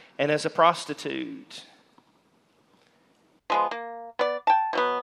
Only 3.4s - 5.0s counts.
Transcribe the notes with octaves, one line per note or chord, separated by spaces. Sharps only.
F3 G#3 B3
A#3
B3 D5
G5 A5
B2 F#3 B3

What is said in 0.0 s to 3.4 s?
And as a prostitute,